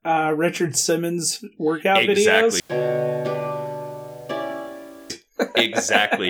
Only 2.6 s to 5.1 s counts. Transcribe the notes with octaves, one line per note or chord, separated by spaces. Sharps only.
B2 D3 C#5 G5
D4 G4 B4
C#4 E4 G4 D5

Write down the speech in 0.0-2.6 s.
Uh, Richard Simmons workout exactly.